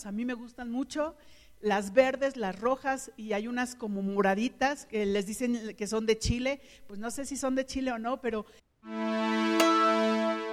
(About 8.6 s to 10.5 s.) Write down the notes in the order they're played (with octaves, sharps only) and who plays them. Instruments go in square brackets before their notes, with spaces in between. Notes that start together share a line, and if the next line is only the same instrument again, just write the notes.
[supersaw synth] A3 E4
[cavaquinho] E5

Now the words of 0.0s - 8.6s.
A mí me gustan mucho las verdes, las rojas y hay unas como moraditas que les dicen que son de Chile, pues no sé si son de Chile o no, pero